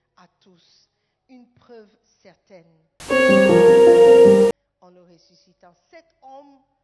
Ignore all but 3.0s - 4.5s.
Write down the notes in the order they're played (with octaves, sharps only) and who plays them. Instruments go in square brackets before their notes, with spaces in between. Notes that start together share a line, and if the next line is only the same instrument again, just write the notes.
[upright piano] C4 [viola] C#5
[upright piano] G3
[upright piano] F3 [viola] A#4
[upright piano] C4
F4
C4
G3